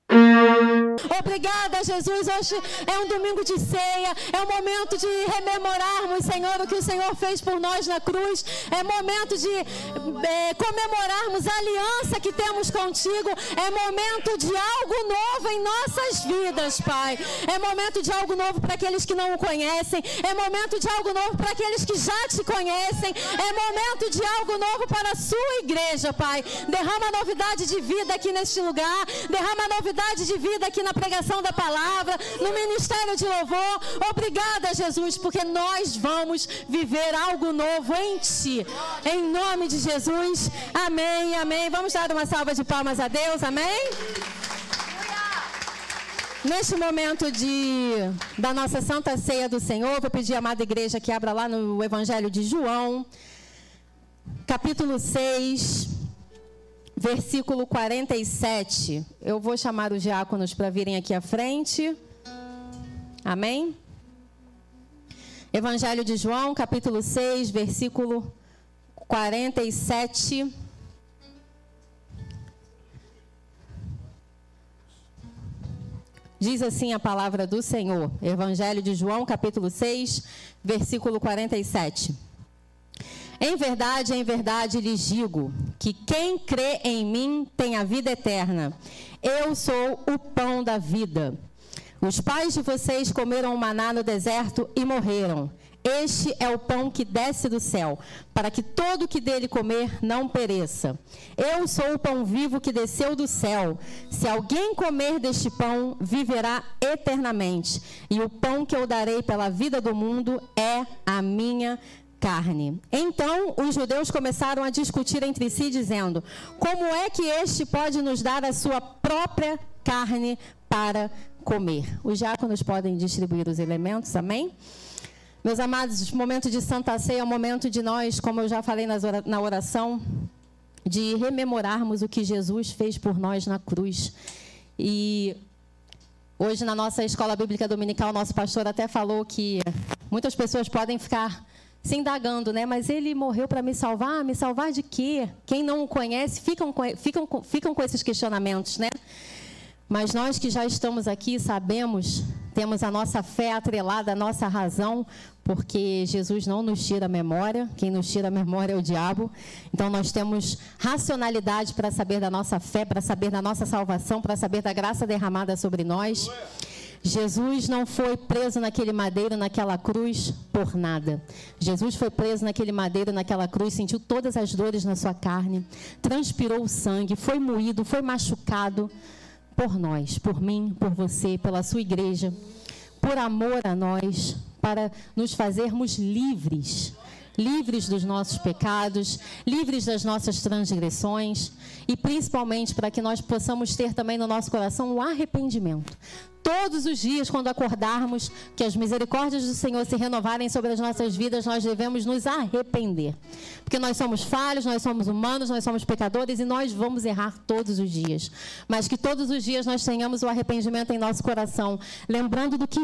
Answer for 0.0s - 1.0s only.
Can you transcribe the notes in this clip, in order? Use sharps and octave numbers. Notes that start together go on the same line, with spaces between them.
A#3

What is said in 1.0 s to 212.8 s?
Obrigada, Jesus. Hoje é um domingo de ceia, é um momento de rememorarmos, Senhor, o que o Senhor fez por nós na cruz. É momento de eh, comemorarmos a aliança que temos contigo. É momento de algo novo em nossas vidas, Pai. É momento de algo novo para aqueles que não o conhecem. É momento de algo novo para aqueles que já te conhecem. É momento de algo novo para a sua igreja, Pai. Derrama novidade de vida aqui neste lugar. Derrama novidade de vida aqui na pregação da palavra, no ministério de louvor. Obrigada, Jesus, porque nós vamos viver algo novo em Ti. Em nome de Jesus. Amém, amém. Vamos dar uma salva de palmas a Deus, amém? Neste momento de, da nossa Santa Ceia do Senhor, vou pedir à amada igreja que abra lá no Evangelho de João, capítulo 6, versículo 47. Eu vou chamar os diáconos para virem aqui à frente. Amém? Evangelho de João, capítulo 6, versículo 47. Diz assim a palavra do Senhor. Evangelho de João, capítulo 6, versículo 47. Em verdade, em verdade lhes digo que quem crê em mim tem a vida eterna. Eu sou o pão da vida. Os pais de vocês comeram maná no deserto e morreram. Este é o pão que desce do céu, para que todo que dele comer não pereça. Eu sou o pão vivo que desceu do céu. Se alguém comer deste pão, viverá eternamente. E o pão que eu darei pela vida do mundo é a minha carne. Então os judeus começaram a discutir entre si, dizendo: Como é que este pode nos dar a sua própria carne para comer? Os diáconos podem distribuir os elementos, amém? Meus amados, o momento de Santa Ceia é o momento de nós, como eu já falei na oração, de rememorarmos o que Jesus fez por nós na cruz. E Hoje, na nossa escola bíblica dominical, nosso pastor até falou que muitas pessoas podem ficar se indagando, né? Mas ele morreu para me salvar? Me salvar de quê? Quem não o conhece ficam com, ficam, ficam com esses questionamentos, né? Mas nós que já estamos aqui sabemos, temos a nossa fé atrelada à nossa razão, porque Jesus não nos tira a memória, quem nos tira a memória é o diabo. Então nós temos racionalidade para saber da nossa fé, para saber da nossa salvação, para saber da graça derramada sobre nós. Jesus não foi preso naquele madeiro, naquela cruz, por nada. Jesus foi preso naquele madeiro, naquela cruz, sentiu todas as dores na sua carne, transpirou o sangue, foi moído, foi machucado por nós, por mim, por você, pela sua igreja, por amor a nós, para nos fazermos livres. Livres dos nossos pecados, livres das nossas transgressões e principalmente para que nós possamos ter também no nosso coração o arrependimento todos os dias, quando acordarmos, que as misericórdias do Senhor se renovarem sobre as nossas vidas, nós devemos nos arrepender. Porque nós somos falhos, nós somos humanos, nós somos pecadores e nós vamos errar todos os dias. Mas que todos os dias nós tenhamos o arrependimento em nosso coração, lembrando do que